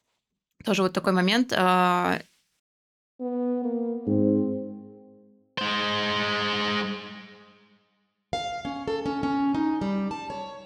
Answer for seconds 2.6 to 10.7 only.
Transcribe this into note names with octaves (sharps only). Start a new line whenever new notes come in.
B3
A#3
G#2 C4
G#3 C5
F5
C#4
A4
C#4
C#4
D#4
G3
A5
C#5